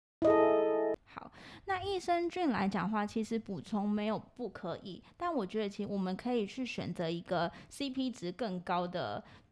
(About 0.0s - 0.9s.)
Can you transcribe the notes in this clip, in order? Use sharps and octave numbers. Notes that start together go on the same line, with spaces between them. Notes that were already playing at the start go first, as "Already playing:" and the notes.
E4 G#4 A4 D#5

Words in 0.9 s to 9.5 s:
好，那益生菌来讲的话，其实补充没有不可以，但我觉得其实我们可以去选择一个 CP 值更高的。